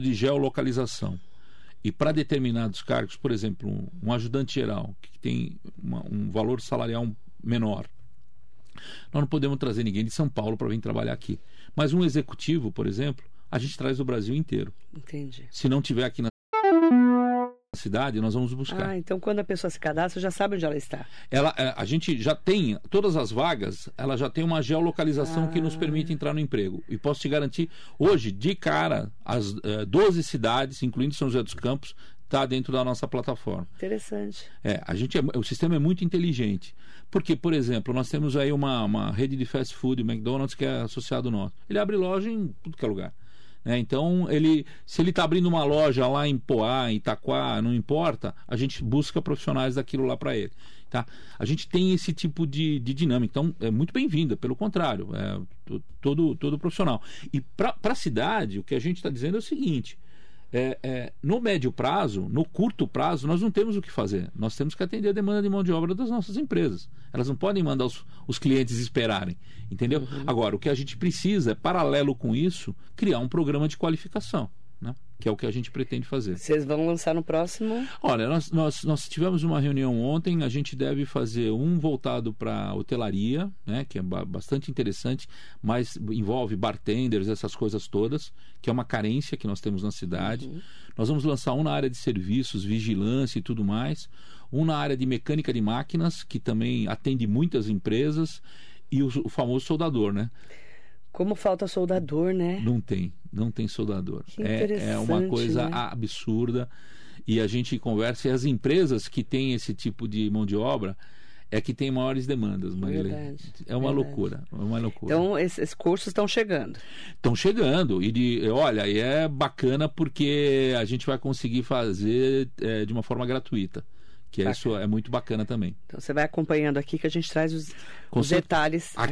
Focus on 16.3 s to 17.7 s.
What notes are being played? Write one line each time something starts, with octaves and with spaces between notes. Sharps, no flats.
A4
G4
E4
E4
B3